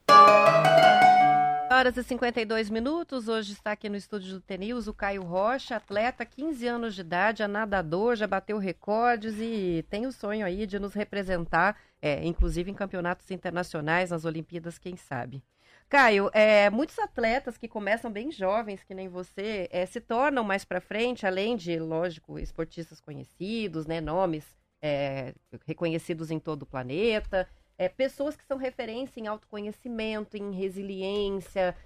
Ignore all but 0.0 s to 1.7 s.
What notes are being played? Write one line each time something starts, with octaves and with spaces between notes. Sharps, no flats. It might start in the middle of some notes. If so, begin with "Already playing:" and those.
G#3 D5
D#5
D#3 E5
F#5
F5
G#3 F#5
F#5
D3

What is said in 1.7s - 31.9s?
horas e 52 minutos. Hoje está aqui no estúdio do T-News o Caio Rocha, atleta, 15 anos de idade, é nadador, já bateu recordes e tem o sonho aí de nos representar, é, inclusive em campeonatos internacionais, nas Olimpíadas, quem sabe. Caio, é, muitos atletas que começam bem jovens, que nem você, é, se tornam mais para frente, além de, lógico, esportistas conhecidos, né, nomes é, reconhecidos em todo o planeta, é, pessoas que são referência em autoconhecimento, em resiliência,